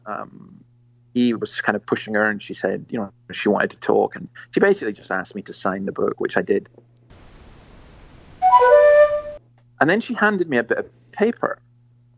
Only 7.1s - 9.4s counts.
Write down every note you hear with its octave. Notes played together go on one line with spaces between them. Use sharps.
F#5
B5
B4
D5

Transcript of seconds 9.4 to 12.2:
And then she handed me a bit of paper.